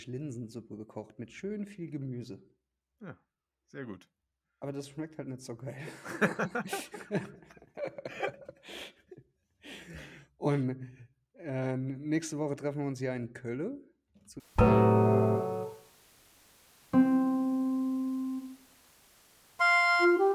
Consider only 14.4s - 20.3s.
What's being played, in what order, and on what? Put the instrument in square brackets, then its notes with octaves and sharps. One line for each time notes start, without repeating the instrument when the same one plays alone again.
[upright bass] A2 [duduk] C3 [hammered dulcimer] F#3 A4 D#5 [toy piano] B4 A5
[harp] C4
[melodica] F5 C6
[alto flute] F4
G4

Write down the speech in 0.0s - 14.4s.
ich Linsensuppe gekocht mit schön viel Gemüse. Ja, sehr gut. Aber das schmeckt halt nicht so geil. Und äh, nächste Woche treffen wir uns ja in Köln zu